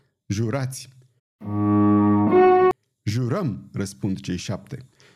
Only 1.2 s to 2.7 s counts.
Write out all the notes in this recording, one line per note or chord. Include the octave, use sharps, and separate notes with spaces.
G#2
F#4